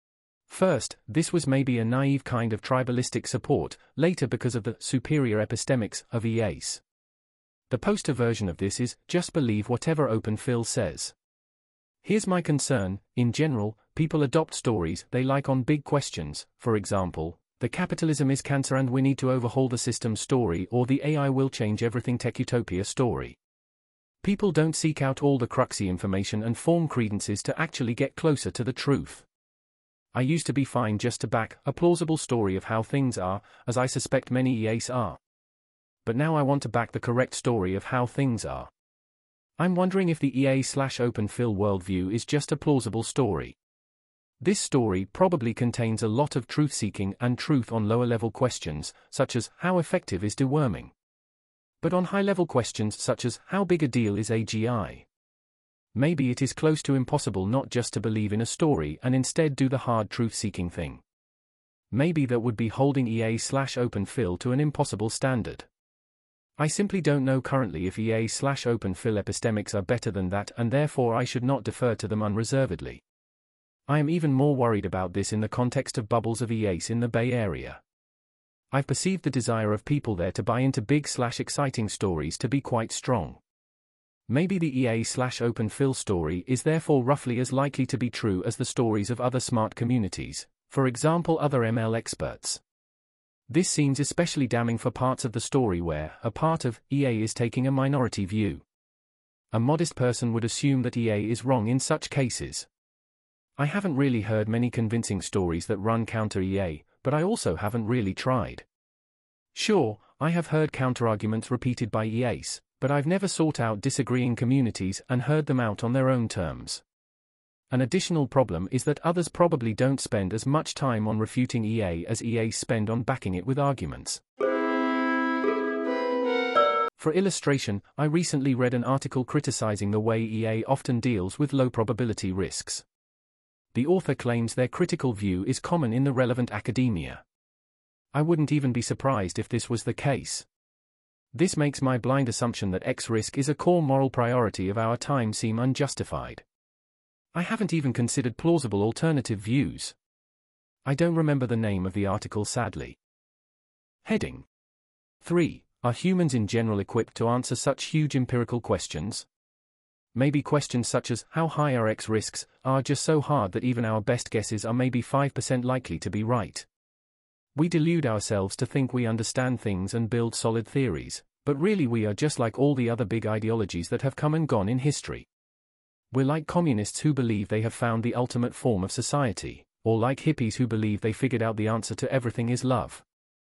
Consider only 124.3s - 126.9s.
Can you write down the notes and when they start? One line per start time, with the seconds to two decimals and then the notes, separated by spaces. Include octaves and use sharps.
124.41 C4 E4 G#4 C5
125.44 E4 G#4 A4
125.86 C4 B4
126.24 A#4 F#5
126.55 D5 E6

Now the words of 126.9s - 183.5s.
For illustration, I recently read an article criticizing the way EA often deals with low probability risks. the author claims their critical view is common in the relevant academia. I wouldn't even be surprised if this was the case. This makes my blind assumption that X risk is a core moral priority of our time seem unjustified. I haven't even considered plausible alternative views. I don't remember the name of the article sadly. Heading 3. Are humans in general equipped to answer such huge empirical questions? Maybe questions such as, how high are X risks, are just so hard that even our best guesses are maybe 5% likely to be right. We delude ourselves to think we understand things and build solid theories, but really we are just like all the other big ideologies that have come and gone in history. We're like communists who believe they have found the ultimate form of society, or like hippies who believe they figured out the answer to everything is love